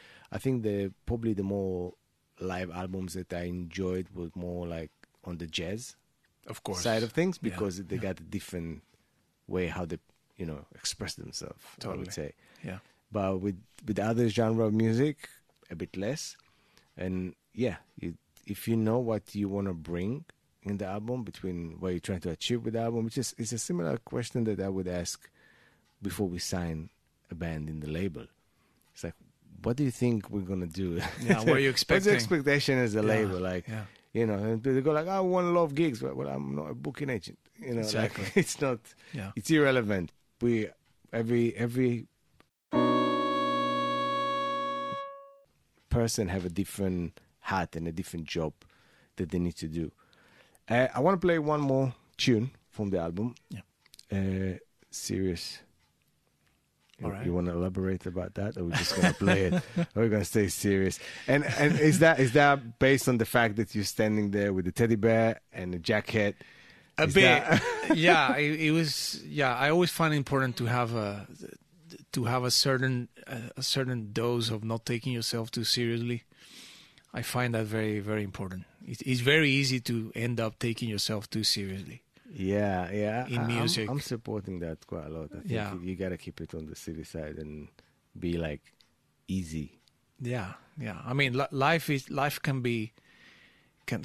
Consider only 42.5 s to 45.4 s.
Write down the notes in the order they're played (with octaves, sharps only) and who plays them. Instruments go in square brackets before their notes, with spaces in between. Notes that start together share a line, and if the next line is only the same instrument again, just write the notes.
[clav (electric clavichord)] B2 D4 D#4 [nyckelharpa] C#5